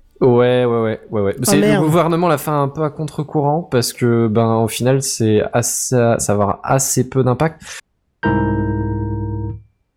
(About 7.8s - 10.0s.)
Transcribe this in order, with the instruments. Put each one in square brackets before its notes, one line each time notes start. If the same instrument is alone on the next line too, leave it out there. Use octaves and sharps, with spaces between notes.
[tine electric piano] C2 G#2 E4 A#4 A#5 G6